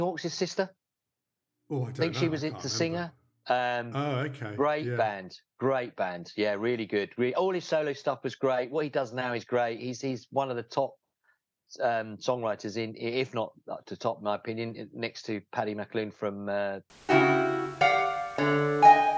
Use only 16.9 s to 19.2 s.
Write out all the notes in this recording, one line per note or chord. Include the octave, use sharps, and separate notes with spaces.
C#3 E4 F#4 G4
G4 D5 F5 F#5
D3 C#5 D5
D#5 G5 G#5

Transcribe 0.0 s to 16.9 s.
Hawkes' sister? Oh, I, I think know. she was it, the singer. Um, oh, okay. Great yeah. band, great band. Yeah, really good. all his solo stuff was great. What he does now is great. He's he's one of the top um, songwriters in, if not to top, in my opinion, next to Paddy McAloon from uh,